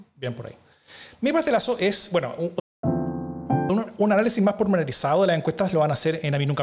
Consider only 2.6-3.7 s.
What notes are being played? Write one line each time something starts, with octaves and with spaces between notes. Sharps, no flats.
E2 D3 F3 C4 E5
D3 F3 C4 G5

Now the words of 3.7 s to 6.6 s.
un, análisis más pormenorizado de las encuestas lo van a hacer en A mí nunca